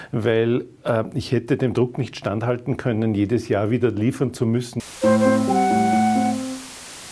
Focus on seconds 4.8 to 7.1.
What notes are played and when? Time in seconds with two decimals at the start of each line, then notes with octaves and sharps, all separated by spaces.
5.02 A2 C5
5.20 C5
5.25 C4
5.48 G3 G5
5.54 F#5
5.70 A2
5.93 A2
6.15 C4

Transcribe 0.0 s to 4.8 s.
weil äh, ich hätte dem Druck nicht standhalten können, jedes Jahr wieder liefern zu müssen,